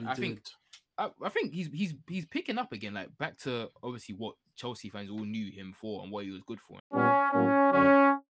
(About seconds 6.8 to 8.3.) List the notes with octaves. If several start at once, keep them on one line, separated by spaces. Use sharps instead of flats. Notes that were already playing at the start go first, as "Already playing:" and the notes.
A#2 G3 B3 C#4
A2 F#3 A#3 C#4
F#2 D3 F#3 C#4